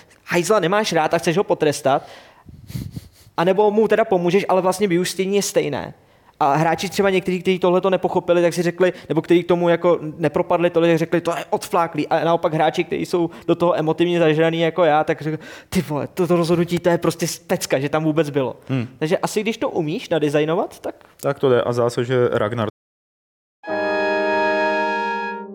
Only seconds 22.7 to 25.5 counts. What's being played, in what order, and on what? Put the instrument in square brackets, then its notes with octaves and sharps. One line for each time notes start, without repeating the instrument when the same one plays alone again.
[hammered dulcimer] G#2 G3 [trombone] D#4 [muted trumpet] A#4 [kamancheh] G#5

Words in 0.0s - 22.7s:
hajzla nemáš rád a chceš ho potrestat, anebo mu teda pomůžeš, ale vlastně vyústění je stejné. A hráči třeba někteří, kteří tohle to nepochopili, tak si řekli, nebo kteří k tomu jako nepropadli tohle, tak řekli, to je odfláklý. A naopak hráči, kteří jsou do toho emotivně zažraný jako já, tak řekli, ty vole, toto rozhodnutí, to je prostě pecka, že tam vůbec bylo. Hmm. Takže asi když to umíš nadizajnovat, tak Tak to jde a zdá se, že Ragnar